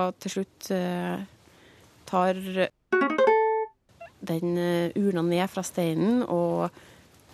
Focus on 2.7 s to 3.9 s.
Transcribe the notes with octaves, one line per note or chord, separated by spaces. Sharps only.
F#4
C#4
D#4
C5
A4